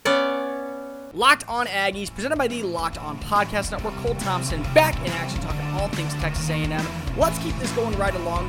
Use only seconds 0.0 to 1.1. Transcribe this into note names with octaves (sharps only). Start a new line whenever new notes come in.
B3 C#4 C#5 D5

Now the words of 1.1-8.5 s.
Locked On Aggies, presented by the Locked On Podcast Network. Cole Thompson back in action, talking all things Texas A&M. Let's keep this going right along.